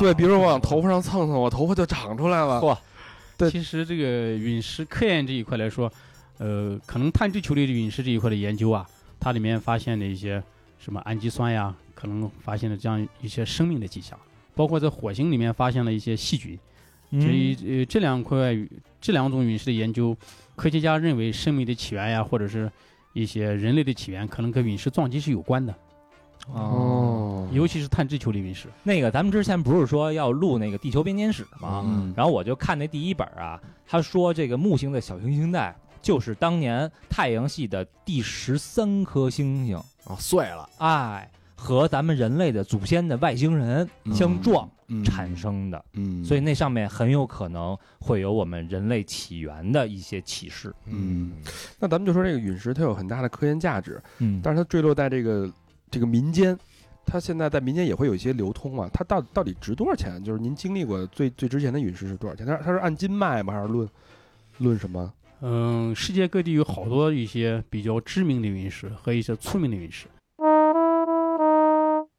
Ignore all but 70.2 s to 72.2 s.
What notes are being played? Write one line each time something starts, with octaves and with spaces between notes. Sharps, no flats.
D#4
E4
E4
D#4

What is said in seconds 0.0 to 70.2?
对，比如说我往头发上蹭蹭，我头发就长出来了。嚯对。其实这个陨石科研这一块来说，呃，可能碳追球类的陨石这一块的研究啊，它里面发现的一些什么氨基酸呀，可能发现了这样一些生命的迹象，包括在火星里面发现了一些细菌。嗯，所以呃，这两块这两种陨石的研究，科学家认为生命的起源呀，或者是一些人类的起源，可能跟陨石撞击是有关的，哦，尤其是碳质球类陨石。那个咱们之前不是说要录那个地球编年史吗？嗯。然后我就看那第一本啊，他说这个木星的小行星带就是当年太阳系的第十三颗星星，啊碎了，哎，和咱们人类的祖先的外星人相撞嗯。产生的，嗯，所以那上面很有可能会有我们人类起源的一些启示。嗯，那咱们就说这个陨石它有很大的科研价值，嗯。但是它坠落在这个这个民间，它现在在民间也会有一些流通嘛。它到到底值多少钱？就是您经历过最最值钱的陨石是多少钱？它它是按斤卖吗？还是论论什么？嗯，世界各地有好多一些比较知名的陨石和一些出名的陨石。